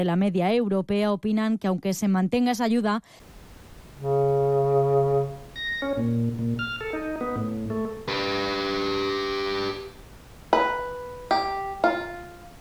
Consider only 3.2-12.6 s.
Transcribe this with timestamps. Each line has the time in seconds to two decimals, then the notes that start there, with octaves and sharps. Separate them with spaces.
3.96 C#3
5.56 A#6
5.82 C#4
5.97 A#2
6.39 A#2
6.59 F6
6.81 A4
6.93 D#4
7.21 B3
7.36 A2
7.70 A3
8.08 G4 B4
10.53 B4
11.31 G4
11.84 F4